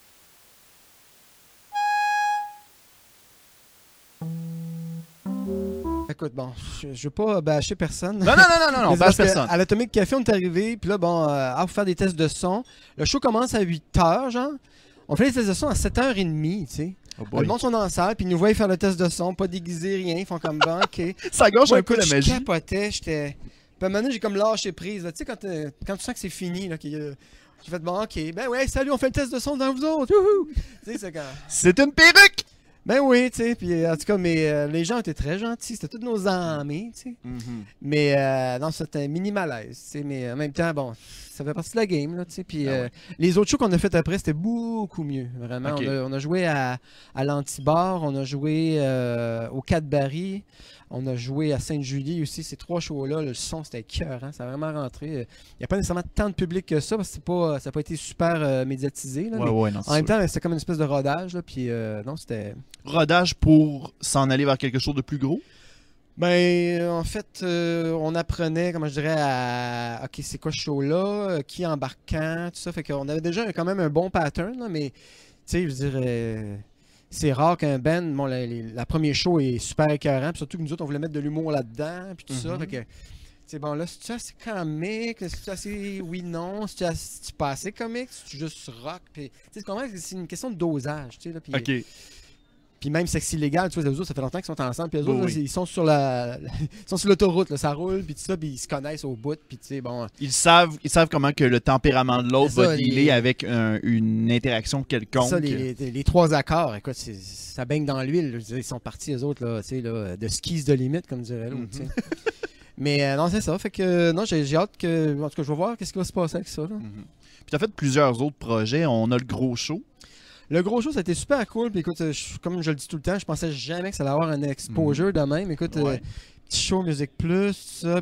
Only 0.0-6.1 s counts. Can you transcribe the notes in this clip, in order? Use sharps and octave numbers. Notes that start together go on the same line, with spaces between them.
G#5
E3
G3 C4
D#2
C#2 E4